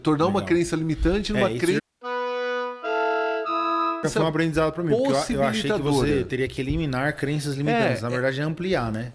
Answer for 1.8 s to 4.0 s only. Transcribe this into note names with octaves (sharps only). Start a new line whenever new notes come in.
B3 B4
E4 A4 F5
E4 D#6 E6